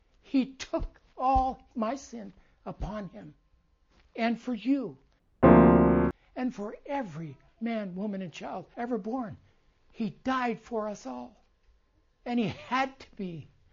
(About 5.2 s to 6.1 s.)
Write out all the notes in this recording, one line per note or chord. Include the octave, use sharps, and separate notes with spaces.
D2 C3 F3 A#3 D4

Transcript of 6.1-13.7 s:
and for every man, woman, and child ever born, he died for us all. And he had to be